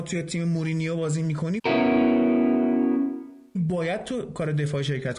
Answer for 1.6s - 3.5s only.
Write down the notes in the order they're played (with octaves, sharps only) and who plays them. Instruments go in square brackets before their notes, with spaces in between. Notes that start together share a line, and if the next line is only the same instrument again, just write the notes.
[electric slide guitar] B3 C#4 D#4 E4 F#4 A#4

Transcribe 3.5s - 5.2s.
باید تو کار دفاع شرکت